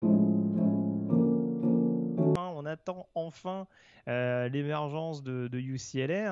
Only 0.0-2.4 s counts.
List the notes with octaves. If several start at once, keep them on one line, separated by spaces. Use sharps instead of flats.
A2 F3 G#3 C#4 E4
A2 F3 G#3 C#4 E4
D3 F3 A#3 C#4
D3 F3 A#3 C#4
D#3 F#3 A3 C#4